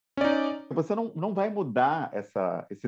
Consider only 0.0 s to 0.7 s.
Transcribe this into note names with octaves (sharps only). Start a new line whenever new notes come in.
C#4 D#4 D5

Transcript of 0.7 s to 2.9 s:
você não, não vai mudar essa, esse